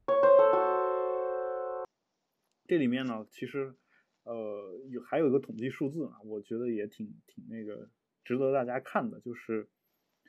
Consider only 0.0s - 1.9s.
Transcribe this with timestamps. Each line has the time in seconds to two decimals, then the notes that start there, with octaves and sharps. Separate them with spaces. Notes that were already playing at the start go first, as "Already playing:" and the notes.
0.08 C#5
0.23 C5
0.39 A4
0.53 F#4